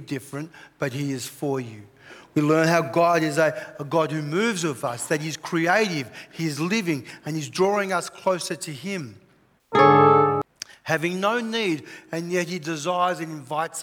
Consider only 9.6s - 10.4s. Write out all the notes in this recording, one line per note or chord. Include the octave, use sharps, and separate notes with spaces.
G#2 D3 G#4 A4 C#5